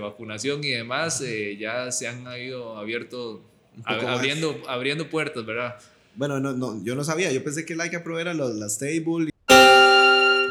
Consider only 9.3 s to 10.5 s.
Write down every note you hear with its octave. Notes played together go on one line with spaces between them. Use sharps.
C4 G4 F6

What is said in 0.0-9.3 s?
vacunación y demás eh, ya se han ido abierto, abriendo, abriendo puertas, ¿verdad? Bueno, no, no, yo no sabía, yo pensé que Like Pro era los, las table